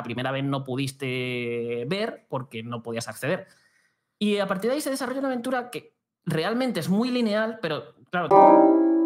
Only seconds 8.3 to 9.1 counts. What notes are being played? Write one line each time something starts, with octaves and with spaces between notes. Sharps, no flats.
G3
D#4
C#4
E4